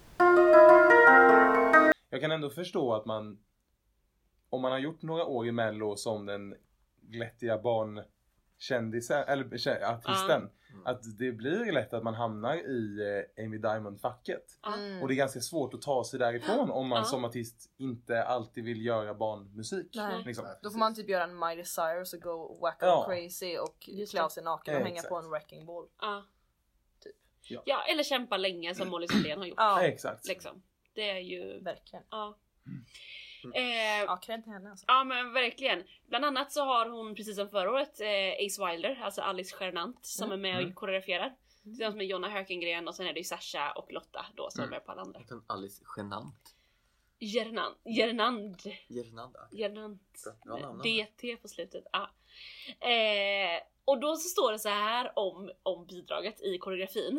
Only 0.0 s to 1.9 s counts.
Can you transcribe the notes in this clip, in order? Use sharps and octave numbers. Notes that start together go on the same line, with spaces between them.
F4
D#5
E4
F4
A#4
C4
A3
C#6
D#4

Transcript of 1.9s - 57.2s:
jag kan ändå förstå att man om man har gjort några år i mello som den glättiga barnkändisen, eller artisten. Att det blir lätt att man hamnar i eh, Amy Diamond-facket. Mm. Och det är ganska svårt att ta sig därifrån om man Ja. som artist inte alltid vill göra barnmusik. Nej. Liksom. Då får man typ göra en Miley Cyrus och go wacko Ja. crazy och klä av sig naken och Ja, hänga exakt. på en wrecking ball. Ja. Typ. Ja. ja, eller kämpa länge som Molly Sandén har gjort. Ja, Exakt. Liksom. Det är ju... verkligen. Ja. Eh, Ja, cred till henne alltså. Ja men verkligen. Bland annat så har hon precis som förra året eh, Ace Wilder, alltså Alice Gernandt som är med och koreograferar. Tillsammans med Jonna Hökengren och sen är det ju Sasha och Lotta då som är med på alla andra. Hon Alice Genant? Gernand. Gernand. Bra namn. DT på slutet. Ja. Eh, och då så står det så här om, om bidraget i koreografin.